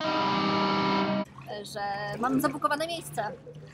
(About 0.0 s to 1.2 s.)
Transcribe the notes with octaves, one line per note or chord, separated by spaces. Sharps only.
G3 D#4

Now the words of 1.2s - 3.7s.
e, że mam zabukowane miejsce.